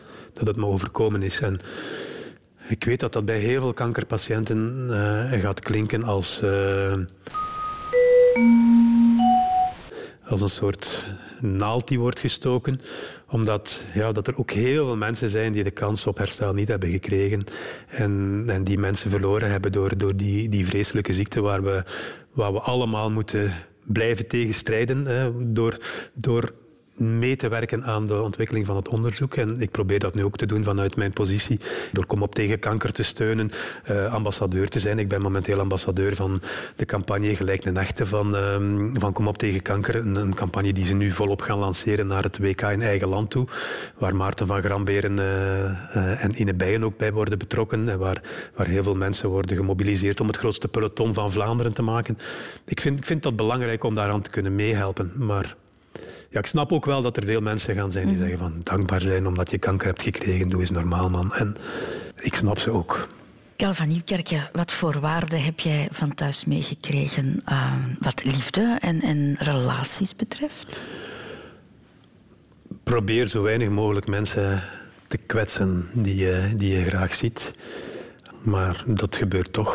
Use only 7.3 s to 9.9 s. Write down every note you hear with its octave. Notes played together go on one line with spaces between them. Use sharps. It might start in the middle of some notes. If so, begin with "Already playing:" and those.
D#6
B4
A#3
F#5